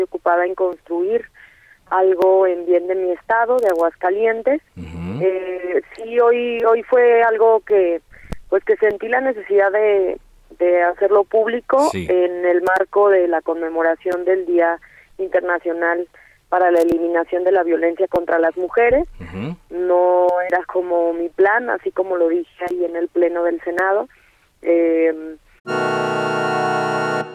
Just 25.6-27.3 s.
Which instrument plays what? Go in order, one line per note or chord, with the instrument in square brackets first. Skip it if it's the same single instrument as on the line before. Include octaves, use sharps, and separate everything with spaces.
[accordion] B2 D#3 A3 B3 F#4 F6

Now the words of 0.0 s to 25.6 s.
ocupada en construir algo en bien de mi estado, de Aguascalientes. eh, sí, hoy hoy fue algo que pues que sentí la necesidad de, de hacerlo público en el marco de la conmemoración del Día Internacional para la eliminación de la violencia contra las mujeres. No era como mi plan, así como lo dije ahí en el pleno del Senado. Eh,